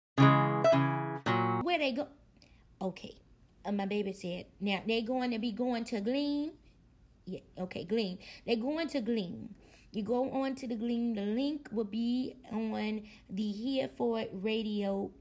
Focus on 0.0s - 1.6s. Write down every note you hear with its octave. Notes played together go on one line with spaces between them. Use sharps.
C#3 E3 G#3
E5
C#3 E3
A#2 F#3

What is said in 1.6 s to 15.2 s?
where they go? Okay. Uh, my baby said, now they going to be going to Gleam. Yeah, okay, Gleam. They're going to Gleam. You go on to the Gleam. The link will be on the Here for It Radio